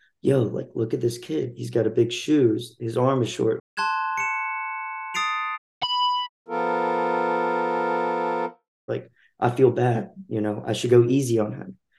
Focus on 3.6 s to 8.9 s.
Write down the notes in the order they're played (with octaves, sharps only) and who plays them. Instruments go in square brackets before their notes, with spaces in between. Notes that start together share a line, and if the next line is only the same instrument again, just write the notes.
[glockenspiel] A5 C6 F#6 G#6 E7
C#7 E7
D#6 A6 C7 D7 F7
[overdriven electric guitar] B5
[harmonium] F3 B3 F4 A4 A#4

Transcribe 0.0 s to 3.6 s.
Yo, like, look at this kid. He's got a big shoes. His arm is short.